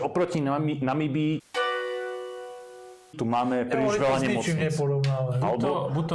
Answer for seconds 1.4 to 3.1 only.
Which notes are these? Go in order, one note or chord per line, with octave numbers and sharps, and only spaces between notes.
F#4 B4 D5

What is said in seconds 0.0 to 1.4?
oproti Nami- Namíbii